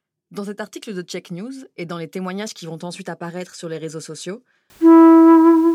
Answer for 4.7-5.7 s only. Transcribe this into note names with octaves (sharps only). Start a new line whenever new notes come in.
E4